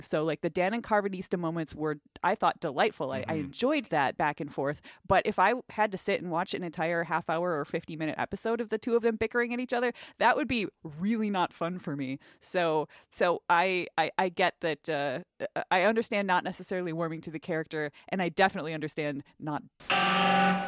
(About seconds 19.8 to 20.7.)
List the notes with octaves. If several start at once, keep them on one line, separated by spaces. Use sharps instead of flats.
F#3 G4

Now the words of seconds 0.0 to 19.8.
So like the Dan and Karvanista moments were, I thought, delightful. I, I enjoyed that back and forth. But if I had to sit and watch an entire half hour or 50 minute episode of the two of them bickering at each other, that would be really not fun for me. So, so I, I, I get that. Uh, I understand not necessarily warming to the character, and I definitely understand not